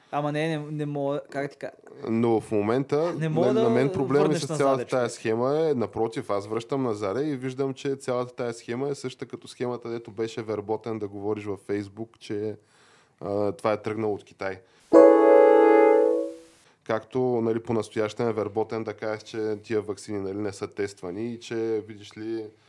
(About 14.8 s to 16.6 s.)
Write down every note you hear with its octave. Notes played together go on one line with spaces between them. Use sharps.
D4 E4 G#4 A4 B4 C#5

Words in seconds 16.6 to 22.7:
Както нали, по-настоящен е верботен да кажеш, че тия вакцини нали, не са тествани и че, видиш ли,